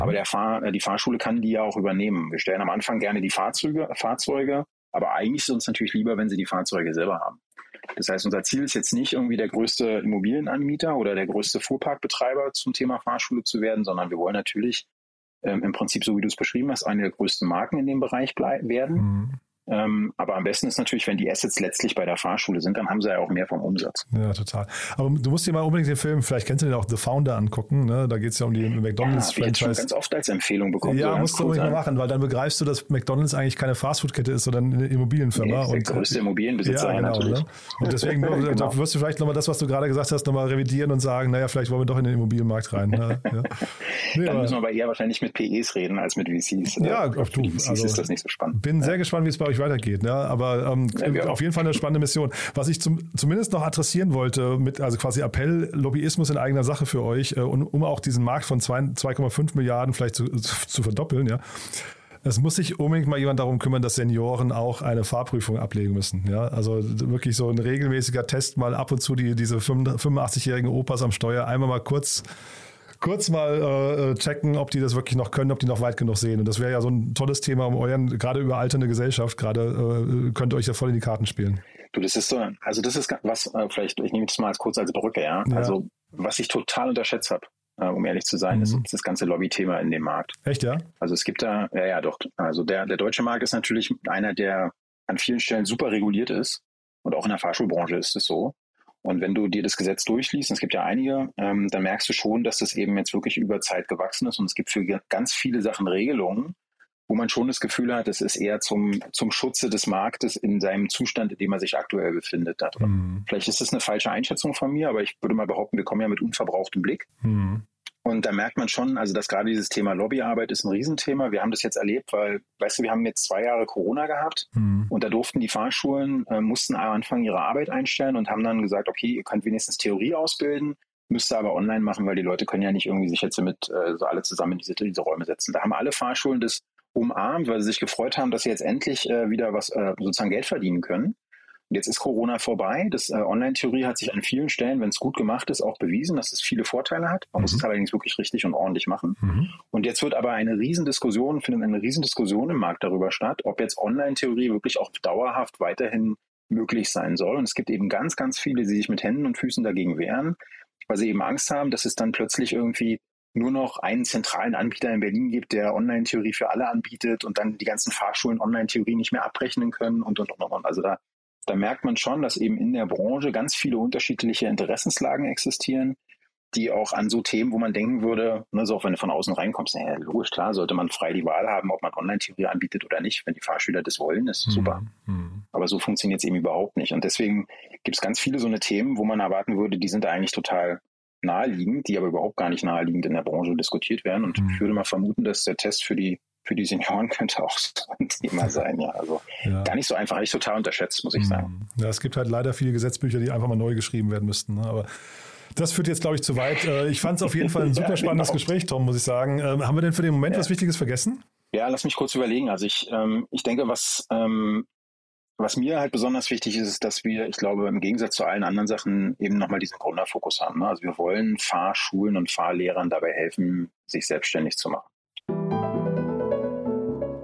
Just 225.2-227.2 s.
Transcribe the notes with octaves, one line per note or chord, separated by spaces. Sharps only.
E3 G3
A2 G5
E5
E3 G3
B4
E2 B4
A4
B2 A3 B4
C#5
E2 B4
B2 A3 A4
C#2
C#5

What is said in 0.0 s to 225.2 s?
aber der Fahr äh, die Fahrschule kann die ja auch übernehmen. Wir stellen am Anfang gerne die Fahrzeuge, Fahrzeuge, aber eigentlich ist es uns natürlich lieber, wenn sie die Fahrzeuge selber haben. Das heißt, unser Ziel ist jetzt nicht irgendwie der größte Immobilienanbieter oder der größte Fuhrparkbetreiber zum Thema Fahrschule zu werden, sondern wir wollen natürlich ähm, im Prinzip, so wie du es beschrieben hast, eine der größten Marken in dem Bereich werden. Mhm. Ähm, aber am besten ist natürlich, wenn die Assets letztlich bei der Fahrschule sind, dann haben sie ja auch mehr vom Umsatz. Ja, total. Aber du musst dir mal unbedingt den Film, vielleicht kennst du den auch The Founder angucken, ne? da geht es ja um die McDonalds-Franchise. Ja, ganz oft als Empfehlung bekommen. Ja, so musst du unbedingt mal machen, weil dann begreifst du, dass McDonalds eigentlich keine Fastfood-Kette ist, sondern eine Immobilienfirma. Nee, der größte Immobilienbesitzer ja, genau, natürlich. Ne? Und deswegen genau. wirst du vielleicht nochmal das, was du gerade gesagt hast, nochmal revidieren und sagen, naja, vielleicht wollen wir doch in den Immobilienmarkt rein. Ne? Ja. Nee, dann müssen wir aber eher wahrscheinlich mit PEs reden als mit VCs. Ja, äh, auf du. VCs also, ist das nicht so spannend. Bin sehr gespannt, wie es bei euch weitergeht. Ne? aber ähm, ja, auf jeden Fall eine spannende Mission. Was ich zum, zumindest noch adressieren wollte, mit also quasi Appell, Lobbyismus in eigener Sache für euch, äh, um, um auch diesen Markt von 2,5 Milliarden vielleicht zu, zu verdoppeln, ja. Es muss sich unbedingt mal jemand darum kümmern, dass Senioren auch eine Fahrprüfung ablegen müssen. Ja, also wirklich so ein regelmäßiger Test, mal ab und zu die, diese 85-jährigen Opas am Steuer einmal mal kurz kurz mal äh, checken, ob die das wirklich noch können, ob die noch weit genug sehen. Und das wäre ja so ein tolles Thema um euren, gerade überalternde Gesellschaft, gerade äh, könnt ihr euch ja voll in die Karten spielen. Du, das ist so, also das ist was, äh, vielleicht, ich nehme das mal als kurz als Brücke, ja. ja. Also, was ich total unterschätzt habe, äh, um ehrlich zu sein, mhm. ist, ist das ganze Lobby-Thema in dem Markt. Echt, ja? Also es gibt da, ja, ja, doch. Also der, der deutsche Markt ist natürlich einer, der an vielen Stellen super reguliert ist. Und auch in der Fahrschulbranche ist es so. Und wenn du dir das Gesetz durchliest, und es gibt ja einige, ähm, dann merkst du schon, dass das eben jetzt wirklich über Zeit gewachsen ist und es gibt für ganz viele Sachen Regelungen, wo man schon das Gefühl hat, es ist eher zum, zum Schutze des Marktes in seinem Zustand, in dem er sich aktuell befindet. Mhm. Vielleicht ist das eine falsche Einschätzung von mir, aber ich würde mal behaupten, wir kommen ja mit unverbrauchtem Blick. Mhm. Und da merkt man schon, also dass gerade dieses Thema Lobbyarbeit ist ein Riesenthema. Wir haben das jetzt erlebt, weil, weißt du, wir haben jetzt zwei Jahre Corona gehabt mhm. und da durften die Fahrschulen, äh, mussten am Anfang ihre Arbeit einstellen und haben dann gesagt, okay, ihr könnt wenigstens Theorie ausbilden, müsst ihr aber online machen, weil die Leute können ja nicht irgendwie sich jetzt mit äh, so alle zusammen in diese, diese Räume setzen. Da haben alle Fahrschulen das umarmt, weil sie sich gefreut haben, dass sie jetzt endlich äh, wieder was äh, sozusagen Geld verdienen können. Und jetzt ist Corona vorbei. Das äh, Online-Theorie hat sich an vielen Stellen, wenn es gut gemacht ist, auch bewiesen, dass es viele Vorteile hat. Man mhm. muss es allerdings wirklich richtig und ordentlich machen. Mhm. Und jetzt wird aber eine Riesendiskussion, findet eine Riesendiskussion im Markt darüber statt, ob jetzt Online-Theorie wirklich auch dauerhaft weiterhin möglich sein soll. Und es gibt eben ganz, ganz viele, die sich mit Händen und Füßen dagegen wehren, weil sie eben Angst haben, dass es dann plötzlich irgendwie nur noch einen zentralen Anbieter in Berlin gibt, der Online-Theorie für alle anbietet und dann die ganzen Fahrschulen Online-Theorie nicht mehr abrechnen können und, und, und, und. Also da da merkt man schon, dass eben in der Branche ganz viele unterschiedliche Interessenslagen existieren, die auch an so Themen, wo man denken würde, ne, so auch wenn du von außen reinkommst, ja, logisch, klar, sollte man frei die Wahl haben, ob man Online-Theorie anbietet oder nicht. Wenn die Fahrschüler das wollen, ist mhm. super. Mhm. Aber so funktioniert es eben überhaupt nicht. Und deswegen gibt es ganz viele so eine Themen, wo man erwarten würde, die sind eigentlich total naheliegend, die aber überhaupt gar nicht naheliegend in der Branche diskutiert werden. Und mhm. ich würde mal vermuten, dass der Test für die für die Senioren könnte auch so ein Thema sein, ja. Also ja. gar nicht so einfach, ich total unterschätzt, muss ich mhm. sagen. Ja, es gibt halt leider viele Gesetzbücher, die einfach mal neu geschrieben werden müssten. Ne? Aber das führt jetzt, glaube ich, zu weit. Äh, ich fand es auf jeden Fall ein super spannendes genau. Gespräch, Tom, muss ich sagen. Ähm, haben wir denn für den Moment ja. was Wichtiges vergessen? Ja, lass mich kurz überlegen. Also ich, ähm, ich denke, was, ähm, was mir halt besonders wichtig ist, ist, dass wir, ich glaube, im Gegensatz zu allen anderen Sachen eben nochmal diesen Gründerfokus haben. Ne? Also wir wollen Fahrschulen und Fahrlehrern dabei helfen, sich selbstständig zu machen.